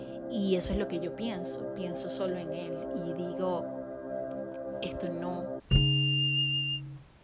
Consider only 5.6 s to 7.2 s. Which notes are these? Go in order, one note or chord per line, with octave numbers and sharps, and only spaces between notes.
C#3 D#4 F7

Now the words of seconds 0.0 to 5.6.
y eso es lo que yo pienso, pienso solo en él y digo, esto no